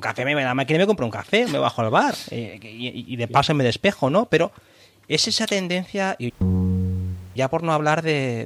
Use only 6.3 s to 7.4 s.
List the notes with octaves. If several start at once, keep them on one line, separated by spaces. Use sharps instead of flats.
F#2